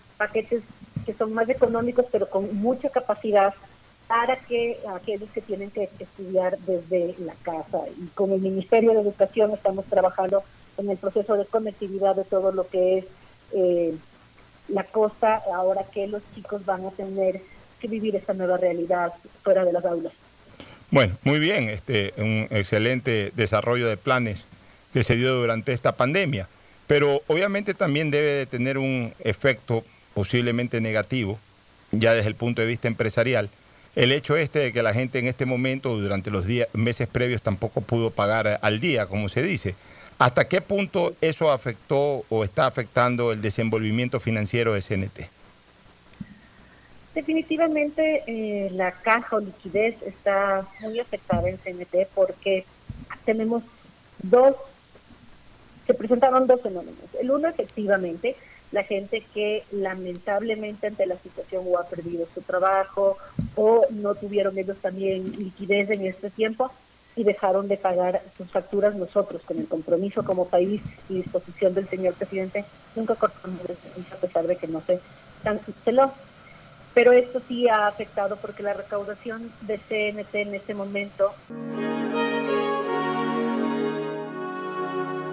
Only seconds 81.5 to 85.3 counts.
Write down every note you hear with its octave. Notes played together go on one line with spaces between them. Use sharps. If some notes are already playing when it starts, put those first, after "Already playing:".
Already playing: D#3 A#3 C#4
D#4 G#4
A#4 D#5
G#4 C#5
D#3 A#3 C#4 F#4 A#4
D#4 G#4
D#3 F#3 C#4 F#4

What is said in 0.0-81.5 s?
paquetes que son más económicos pero con mucha capacidad para que aquellos que tienen que estudiar desde la casa. Y con el Ministerio de Educación estamos trabajando en el proceso de conectividad de todo lo que es eh, la costa, ahora que los chicos van a tener que vivir esta nueva realidad fuera de las aulas. Bueno, muy bien, este, un excelente desarrollo de planes que se dio durante esta pandemia, pero obviamente también debe de tener un efecto posiblemente negativo, ya desde el punto de vista empresarial, el hecho este de que la gente en este momento, durante los días, meses previos, tampoco pudo pagar al día, como se dice. ¿Hasta qué punto eso afectó o está afectando el desenvolvimiento financiero de CNT? Definitivamente eh, la caja o liquidez está muy afectada en CNT porque tenemos dos, se presentaron dos fenómenos. El uno, efectivamente, la gente que lamentablemente ante la situación o ha perdido su trabajo o no tuvieron ellos también liquidez en este tiempo y dejaron de pagar sus facturas nosotros con el compromiso como país y disposición del señor presidente nunca cortamos el servicio a pesar de que no se canceló. Pero esto sí ha afectado porque la recaudación de CNT en este momento